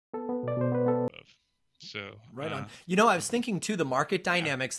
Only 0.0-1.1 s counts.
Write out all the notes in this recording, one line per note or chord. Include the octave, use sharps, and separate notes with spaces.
B3 A4
B3
B2 D5
B2 C5
B3 B4
B3 A4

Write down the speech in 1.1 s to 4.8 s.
of. So right on. Uh, you know, I was thinking too the market dynamics